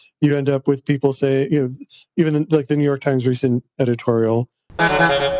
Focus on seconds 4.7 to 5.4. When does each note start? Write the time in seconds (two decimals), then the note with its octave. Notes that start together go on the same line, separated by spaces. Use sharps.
4.79 E3 G#3
4.89 D3 F#3
4.98 C#3 E3
5.09 C#3
5.20 C#3